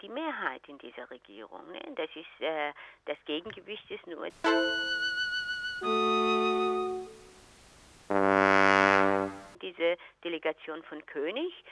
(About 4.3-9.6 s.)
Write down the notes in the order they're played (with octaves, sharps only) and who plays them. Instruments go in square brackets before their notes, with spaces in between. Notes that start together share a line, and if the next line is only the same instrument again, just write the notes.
[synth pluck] E4 A4 C5 [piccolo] F#6
[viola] A3 [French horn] F#4 [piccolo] D#6
[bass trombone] G2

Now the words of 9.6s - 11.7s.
diese Delegation von König